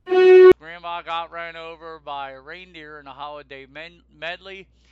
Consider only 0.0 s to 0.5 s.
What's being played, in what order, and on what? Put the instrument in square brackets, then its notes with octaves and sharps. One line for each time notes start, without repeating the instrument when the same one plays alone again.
[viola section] F#4